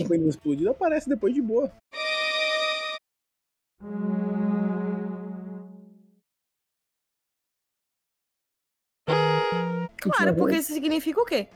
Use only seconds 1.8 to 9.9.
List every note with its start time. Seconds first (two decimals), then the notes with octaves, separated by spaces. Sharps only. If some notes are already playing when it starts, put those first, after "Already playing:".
1.96 D#5 D6 D#6 A#6
3.84 F#3 G#3
9.08 D#3 G#4 A#4 B4
9.52 F3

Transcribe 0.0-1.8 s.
com o pênis explodido aparece depois de boa.